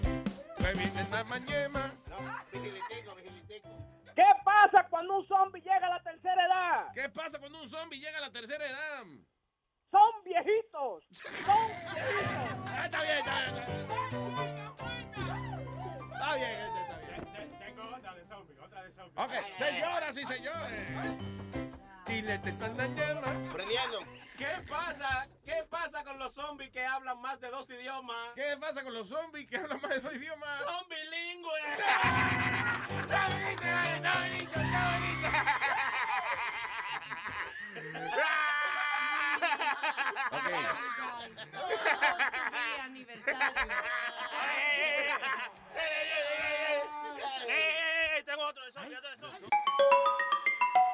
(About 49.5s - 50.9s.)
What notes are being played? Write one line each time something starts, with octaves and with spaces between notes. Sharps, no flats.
G#5
C#6
C#5
B5
D#6
A#6
D6
C7
B5
F#5